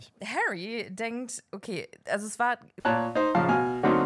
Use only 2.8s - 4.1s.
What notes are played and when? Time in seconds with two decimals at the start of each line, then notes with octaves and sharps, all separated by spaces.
2.85 A#2 C#5 A5 F#6
3.15 D#4 C5
3.35 A#1 C#3 F3 F5 A5
3.49 B2 G#5 F6
3.83 D3 F#3 A#3 C4 C#4 D#4